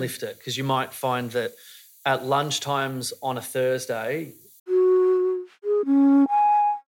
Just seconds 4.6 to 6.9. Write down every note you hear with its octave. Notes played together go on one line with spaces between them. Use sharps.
F#4
G#4
C#4
G#5